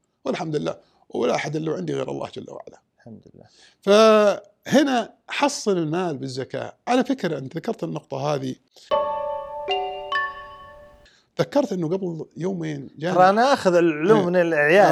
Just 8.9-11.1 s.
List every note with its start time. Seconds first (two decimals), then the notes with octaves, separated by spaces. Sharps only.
8.91 C#5 D5 A5 C#6
9.68 G4 F#5 F7
10.12 C#6 A6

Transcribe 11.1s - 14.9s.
ذكرت أنه قبل يومين ترى جاني أنا آخذ العلوم إيه. من العيال.